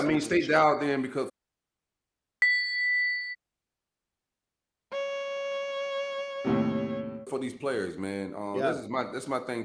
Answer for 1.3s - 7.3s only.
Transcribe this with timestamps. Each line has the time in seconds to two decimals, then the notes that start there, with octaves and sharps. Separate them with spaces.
2.42 B6
4.92 C#5
6.44 D#2 A2 C3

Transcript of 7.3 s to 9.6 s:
for these players, man. Um, Yeah. This is my that's my thing